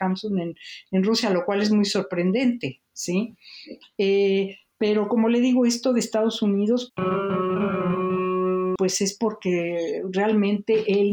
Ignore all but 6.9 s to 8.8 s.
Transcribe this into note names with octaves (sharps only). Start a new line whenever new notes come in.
F#3
G3
F#3
F#3
G#3
G3
F#3
F3
F#3
F#3